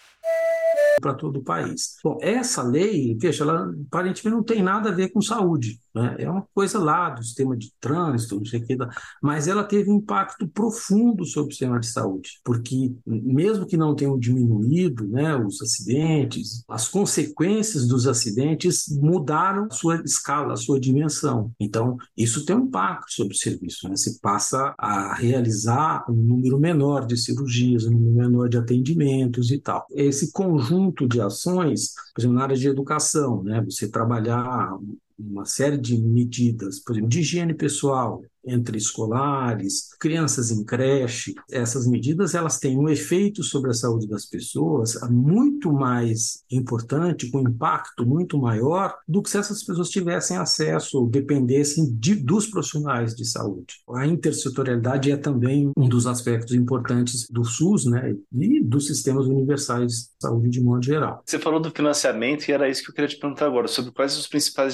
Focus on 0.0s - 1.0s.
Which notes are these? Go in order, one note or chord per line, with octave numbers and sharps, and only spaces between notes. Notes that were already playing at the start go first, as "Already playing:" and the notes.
E5
D5